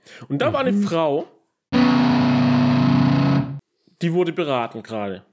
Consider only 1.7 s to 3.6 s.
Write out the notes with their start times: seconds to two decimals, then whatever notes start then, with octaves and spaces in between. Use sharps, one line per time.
1.73 C#3 B3